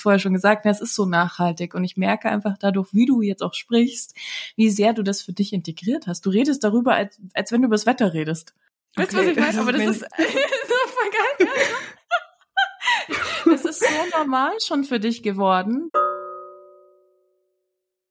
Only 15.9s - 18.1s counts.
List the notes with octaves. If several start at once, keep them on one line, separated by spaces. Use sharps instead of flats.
F#4 B4 C5 D5 B5 D#6